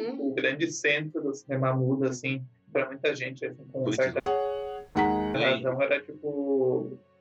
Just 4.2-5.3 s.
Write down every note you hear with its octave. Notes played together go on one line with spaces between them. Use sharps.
G#4 C#5 F#5
D#2 G#3 F#5 A#5 B6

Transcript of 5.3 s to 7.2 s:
isso, razão, era tipo